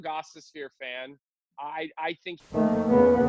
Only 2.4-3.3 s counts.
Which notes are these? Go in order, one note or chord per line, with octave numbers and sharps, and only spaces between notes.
F2 D#3 A3 A#3
E2 C#3 A#3 B3